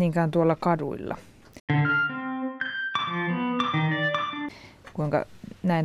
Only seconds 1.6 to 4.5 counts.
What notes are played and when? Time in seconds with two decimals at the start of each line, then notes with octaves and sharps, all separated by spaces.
1.70 D3
1.85 F6
2.09 C4
2.61 G6
2.95 D6
3.07 F3
3.30 B3
3.60 D6
3.74 D#3
3.91 D5
4.14 D6
4.33 D4